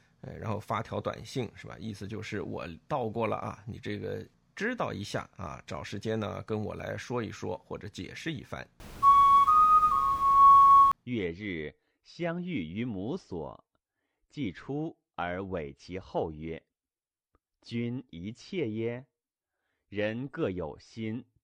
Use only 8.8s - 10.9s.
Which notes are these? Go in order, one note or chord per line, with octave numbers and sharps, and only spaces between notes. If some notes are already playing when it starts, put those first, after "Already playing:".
C#6
D#6
D#6
C#6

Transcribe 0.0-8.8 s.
呃，然后发条短信是吧？意思就是我到过了啊，你这个知道一下啊，找时间呢跟我来说一说或者解释一番。